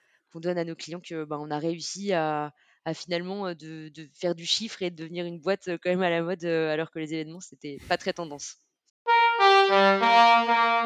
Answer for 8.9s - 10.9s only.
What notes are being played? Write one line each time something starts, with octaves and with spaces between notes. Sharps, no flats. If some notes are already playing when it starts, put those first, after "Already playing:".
A#4
G4
G3
A#3
A#3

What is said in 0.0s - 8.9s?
qu'on donne à nos clients que bah, on a réussi à, finalement de, faire du chiffre et de devenir une boîte quand même à la mode alors que les événements c'était pas très tendance.